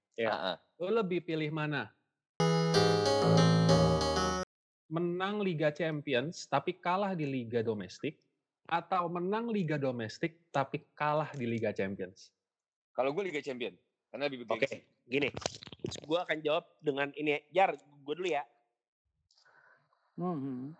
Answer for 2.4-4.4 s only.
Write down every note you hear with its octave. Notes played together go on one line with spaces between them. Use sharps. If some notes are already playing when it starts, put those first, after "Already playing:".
Already playing: E3 G#4
G#2 G4
C#4
A1
C4
D#2 C#4
C#4
F#3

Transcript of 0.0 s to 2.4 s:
Ya. Lu lebih pilih mana?